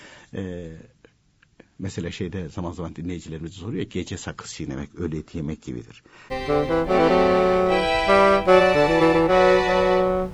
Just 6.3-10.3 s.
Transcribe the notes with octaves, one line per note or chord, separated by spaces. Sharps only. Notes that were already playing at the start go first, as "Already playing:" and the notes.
Already playing: C4 G4 C5
D3
E3
F#3 A3 C4 G4 D5
E3
F#3
E4 B4 E5 G5
G3
F#3 F#4 B4 D5 A5
F#3
D3
E3
E3
E3
F#3 F#4 B4 D5 A5
F#3